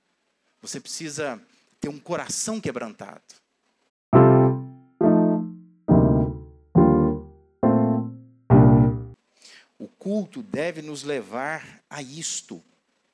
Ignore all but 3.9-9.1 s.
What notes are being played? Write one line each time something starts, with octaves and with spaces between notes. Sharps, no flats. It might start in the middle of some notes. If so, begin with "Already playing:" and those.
C3 G3 C4 F4 A4
F3 A3 D#4
D2 C3 G3 A#3 D#4
D#2 D3 G3 A#3 F4
A#2 A3 C4 F4 C5
C2 A#2 G3 D4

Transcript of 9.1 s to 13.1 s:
O culto deve nos levar a isto,